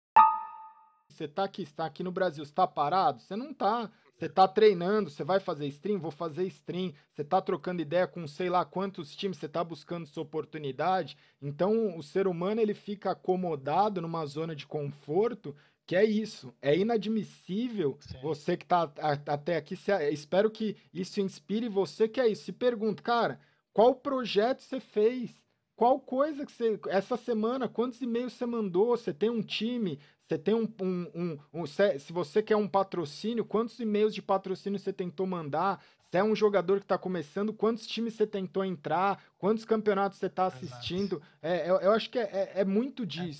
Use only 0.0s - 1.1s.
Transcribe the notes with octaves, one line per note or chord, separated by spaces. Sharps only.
A5 A#5 D6 D#6